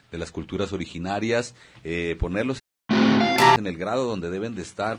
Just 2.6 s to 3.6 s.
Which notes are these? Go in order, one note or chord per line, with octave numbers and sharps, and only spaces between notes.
A3 C4 F#4
F5
B2 E3 G4 A5 A#5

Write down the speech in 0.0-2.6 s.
de las culturas originarias, eh, ponerlos